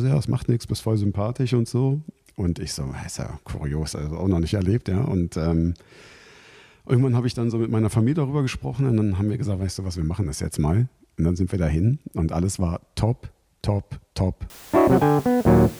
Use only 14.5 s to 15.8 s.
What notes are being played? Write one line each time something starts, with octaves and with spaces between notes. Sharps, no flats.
D4 E4 F#4 C#5 D#5
C3 F#3 F#5
D3 G5 G#5
B3
D#2 A#2 F#3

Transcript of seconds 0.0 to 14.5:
so, ja, es macht nichts, bist voll sympathisch und so. Und ich so, ist ja kurios, also auch noch nicht erlebt, ja. Und ähm, Irgendwann habe ich dann so mit meiner Familie darüber gesprochen und dann haben wir gesagt, weißt du was, wir machen das jetzt mal. Und dann sind wir dahin und alles war top, top, top